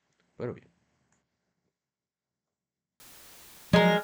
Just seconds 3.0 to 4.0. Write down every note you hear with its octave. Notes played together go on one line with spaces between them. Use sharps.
F3 F#3 G#3 A#4